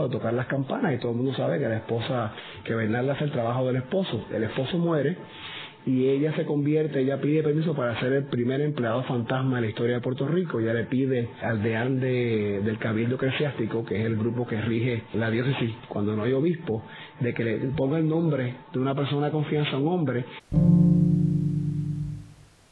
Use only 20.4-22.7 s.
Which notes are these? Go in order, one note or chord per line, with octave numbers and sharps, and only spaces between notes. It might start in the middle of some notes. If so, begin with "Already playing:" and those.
G#1 D3 F3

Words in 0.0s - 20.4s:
de tocar las campanas y todo el mundo sabe que la esposa, que Bernarda hace el trabajo del esposo. El esposo muere y ella se convierte, ella pide permiso para ser el primer empleado fantasma de la historia de Puerto Rico. Ella le pide al deán de, del Cabildo Eclesiástico, que es el grupo que rige la diócesis cuando no hay obispo, de que le ponga el nombre de una persona de confianza a un hombre